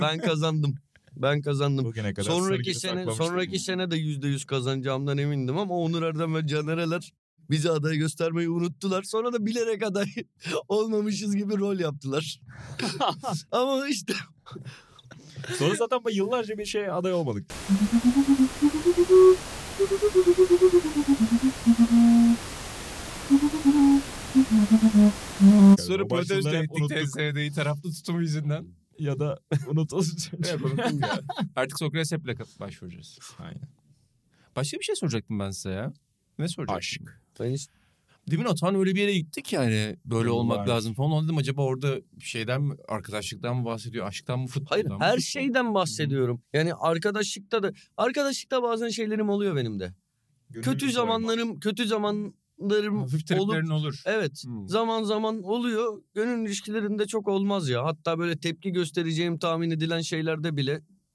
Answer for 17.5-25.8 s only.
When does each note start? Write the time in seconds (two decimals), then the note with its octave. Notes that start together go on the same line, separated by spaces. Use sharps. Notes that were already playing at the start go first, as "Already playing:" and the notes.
17.68 G3
17.79 G#3
17.91 A#3
18.03 B3
18.14 C#4
18.27 C#4
18.38 C4
18.61 D4
18.73 D#4
18.84 F4
18.96 F4
19.08 F#4
19.79 G4
19.90 G4
20.01 G#4
20.14 F#4
20.25 F4
20.37 F#4
20.49 F4
20.60 F#4
20.72 F4
20.83 D#4
20.95 D4
21.07 C#4
21.19 A3
21.30 A#3
21.42 C4
21.65 A#3
21.78 A#3
21.89 A#3
23.29 C#4
23.41 D4
23.52 D#4
23.64 C#4
23.72 D4
23.78 C#4
24.34 C4
24.50 A3
24.58 G#3
24.69 A3
24.81 A3
24.92 G#3
25.39 G3
25.50 G#3
25.59 G3